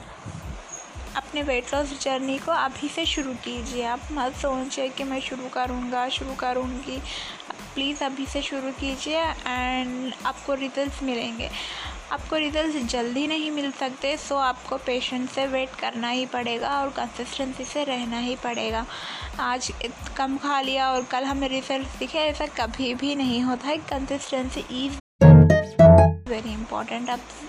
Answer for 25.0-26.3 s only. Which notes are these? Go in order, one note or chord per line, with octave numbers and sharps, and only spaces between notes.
F2 C3 D#3 A#3 C#5
D#5
F2 C#3 E3 E5
G#5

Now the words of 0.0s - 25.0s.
अपने वेट लॉस जर्नी को अभी से शुरू कीजिए। आप मत सोचिए कि मैं शुरू करूँगा शुरू करूँगी। प्लीज़ अभी से शुरू कीजिए एंड आपको रिजल्ट्स मिलेंगे। आपको रिज़ल्ट जल्दी नहीं मिल सकते सो आपको पेशेंट से वेट करना ही पड़ेगा और कंसिस्टेंसी से रहना ही पड़ेगा। आज कम खा लिया और कल हमें रिज़ल्ट दिखे, ऐसा कभी भी नहीं होता है। कंसिस्टेंसी इज़